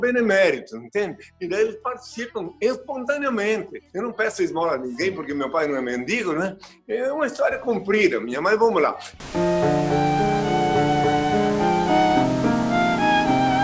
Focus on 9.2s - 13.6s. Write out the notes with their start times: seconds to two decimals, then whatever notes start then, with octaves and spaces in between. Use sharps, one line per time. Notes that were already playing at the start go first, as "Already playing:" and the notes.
9.34 F3 D#5
9.62 D3
9.90 D3 G5
10.19 G#3
10.47 F3 F#5
10.75 D3
11.04 D3
11.32 G#3
11.59 F3 G5
11.88 D#4 F#5
12.16 C3
12.44 A#3
12.72 F3 F5
13.01 D#4 G#5
13.28 C3 G5